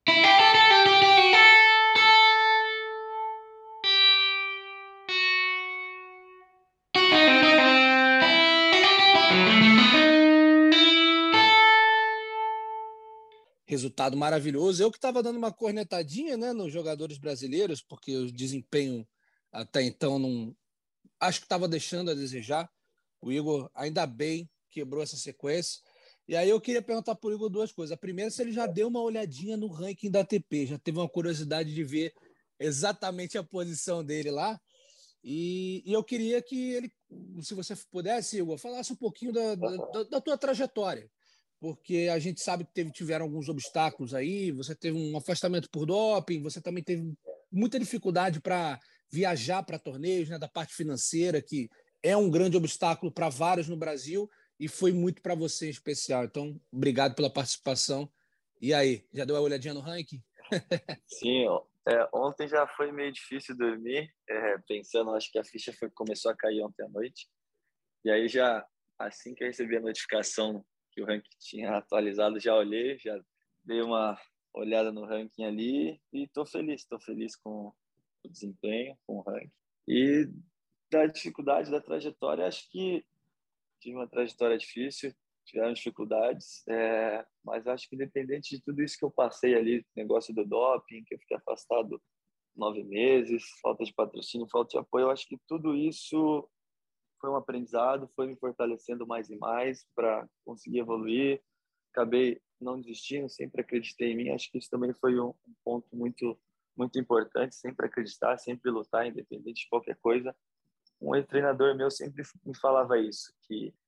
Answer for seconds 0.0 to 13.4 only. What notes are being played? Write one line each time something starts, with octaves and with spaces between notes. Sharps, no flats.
E4
G4
A4
A4
G4
G4
G4
F#4
A4
A4
G4
F#4
F#4
D#4
C4
D#4
C4
E4
F#4
G4
G4
E4
F#3
A3
A3
B3
D#4
E4
A4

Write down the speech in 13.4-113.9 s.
resultado maravilhoso. Eu que estava dando uma cornetadinha né, nos jogadores brasileiros, porque o desempenho até então não. Acho que estava deixando a desejar. O Igor, ainda bem, quebrou essa sequência. E aí eu queria perguntar para o Igor duas coisas. A primeira, se ele já deu uma olhadinha no ranking da ATP, já teve uma curiosidade de ver exatamente a posição dele lá. E, e eu queria que ele, se você pudesse, Igor, falasse um pouquinho da, da, da tua trajetória porque a gente sabe que teve, tiveram alguns obstáculos aí, você teve um afastamento por doping, você também teve muita dificuldade para viajar para torneios, né, da parte financeira, que é um grande obstáculo para vários no Brasil e foi muito para você em especial. Então, obrigado pela participação. E aí, já deu uma olhadinha no ranking? Sim, é, ontem já foi meio difícil dormir, é, pensando, acho que a ficha foi, começou a cair ontem à noite. E aí já, assim que eu recebi a notificação que o ranking tinha atualizado, já olhei, já dei uma olhada no ranking ali e estou feliz, estou feliz com o desempenho, com o ranking. E da dificuldade da trajetória, acho que tive uma trajetória difícil, tiveram dificuldades, é, mas acho que independente de tudo isso que eu passei ali, negócio do doping, que eu fiquei afastado nove meses, falta de patrocínio, falta de apoio, eu acho que tudo isso foi um aprendizado, foi me fortalecendo mais e mais para conseguir evoluir. Acabei não desistindo, sempre acreditei em mim. Acho que isso também foi um, ponto muito muito importante, sempre acreditar, sempre lutar, independente de qualquer coisa. Um ex-treinador meu sempre me falava isso, que